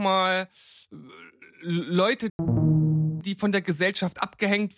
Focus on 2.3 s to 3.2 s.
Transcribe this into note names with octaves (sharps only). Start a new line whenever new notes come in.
E3
A#2
D#3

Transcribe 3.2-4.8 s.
die von der Gesellschaft abgehängt